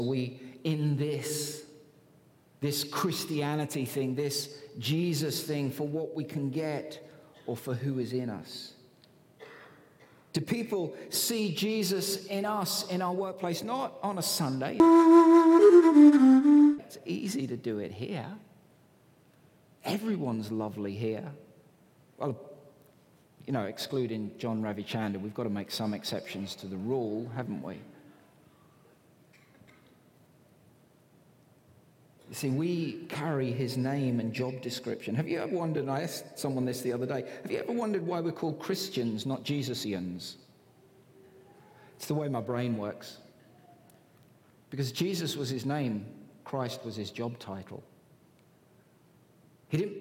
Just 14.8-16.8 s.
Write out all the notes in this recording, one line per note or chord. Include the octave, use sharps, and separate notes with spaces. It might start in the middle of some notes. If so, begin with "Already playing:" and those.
Already playing: E4
G#4
F4
E4
D4
D4
C4
D4